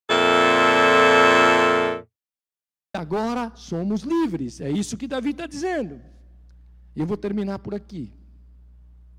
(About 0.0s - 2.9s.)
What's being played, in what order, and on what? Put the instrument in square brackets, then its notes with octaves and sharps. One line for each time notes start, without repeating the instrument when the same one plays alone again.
[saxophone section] F2 A#2 A4 E5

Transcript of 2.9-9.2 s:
agora somos livres. É isso que Davi está dizendo. Eu vou terminar por aqui.